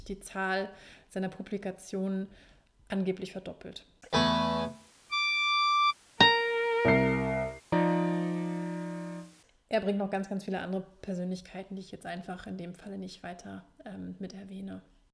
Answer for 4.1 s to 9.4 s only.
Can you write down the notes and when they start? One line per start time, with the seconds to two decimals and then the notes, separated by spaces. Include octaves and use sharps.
4.13 E2 A3 G#5 B5 C#6
5.11 D6
6.20 A#4 A#5
6.85 C2 C7
7.72 F3 D#4 D5 A#5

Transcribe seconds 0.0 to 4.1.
die Zahl seiner Publikationen angeblich verdoppelt.